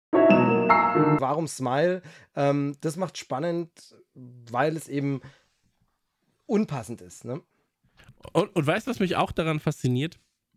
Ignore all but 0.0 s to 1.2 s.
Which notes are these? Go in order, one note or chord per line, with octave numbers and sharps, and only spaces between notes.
D#4 E4 F#4 C#5 D#5 E5
B2 F#3 E7
A#3
F5 G#5 A#5 C#6 E6 C7
D3 D#3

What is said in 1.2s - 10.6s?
Warum Smile? Ähm, das macht spannend, weil es eben unpassend ist. Ne? Und, und weißt du, was mich auch daran fasziniert?